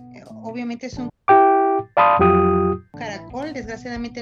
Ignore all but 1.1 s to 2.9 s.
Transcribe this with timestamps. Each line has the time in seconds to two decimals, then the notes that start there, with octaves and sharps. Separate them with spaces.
1.28 E4 G4 G5 D6
1.97 D5 F5 A5 B5 C6 D#6
2.19 F2 F#3 F4 G4 D#6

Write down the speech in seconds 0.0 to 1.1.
obviamente es un